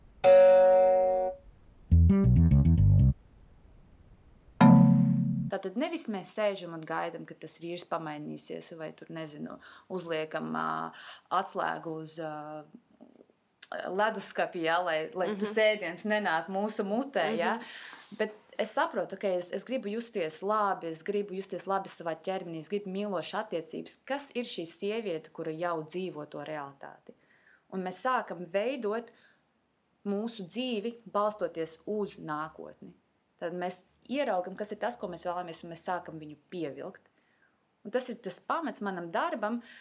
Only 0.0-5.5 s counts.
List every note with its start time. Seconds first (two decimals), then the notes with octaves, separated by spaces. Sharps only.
0.24 F#3 A#3
1.92 E2
2.10 G3
2.24 B1
2.36 E2
2.51 C#2
2.65 E2
2.78 G1
2.99 C2
4.61 C#3 F3 F#3 A3 B3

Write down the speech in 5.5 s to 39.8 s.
Tātad nevis mēs sēžam un gaidām, ka tas vīrs pamainīsies, vai tur nezinu, uzliekam uh, atslēgu uz uh, leduskapī, ja, lai, lai mm -hmm. tas ēdiens nenāk mūsu mutē. Mm -hmm. ja. Bet es saprotu, ka es, es gribu justies labi, es gribu justies labi savā ķermenī, es gribu mīlošas attiecības. Kas ir šī sieviete, kura jau dzīvo to realitāti? Un mēs sākam veidot mūsu dzīvi balstoties uz nākotni. Tad mēs ieraugam, kas ir tas, ko mēs vēlamies, un mēs sākam viņu pievilkt. Un tas ir tas pamats manam darbam.